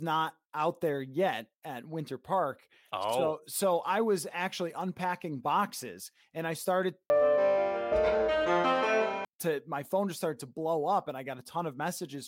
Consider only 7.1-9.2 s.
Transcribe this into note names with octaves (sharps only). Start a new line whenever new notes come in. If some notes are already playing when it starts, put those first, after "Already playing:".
Already playing: D3 D5
C4
G3
F4
A#3
A3 D#5
A2
D#4
F3
C4
A3
G3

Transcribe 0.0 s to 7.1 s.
not out there yet at Winter Park. Oh. So, so I was actually unpacking boxes, and I started